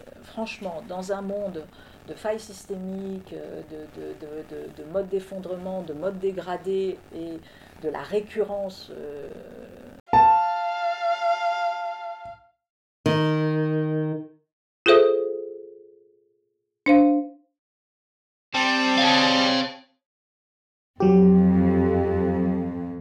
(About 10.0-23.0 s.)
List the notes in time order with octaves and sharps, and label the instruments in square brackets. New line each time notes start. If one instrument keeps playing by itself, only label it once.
[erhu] F5 [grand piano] A5
[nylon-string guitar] D#3
[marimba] F4 G#4 A4 C5 E5 D#6
D4 C5 F5
[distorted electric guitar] G3 [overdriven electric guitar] C4 [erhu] A5
[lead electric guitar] C#5 F5
[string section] F2 [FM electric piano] F#3 G4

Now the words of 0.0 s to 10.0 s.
franchement, dans un monde de failles systémiques, euh, de, de, modes d'effondrement, de modes dégradés et de la récurrence euh,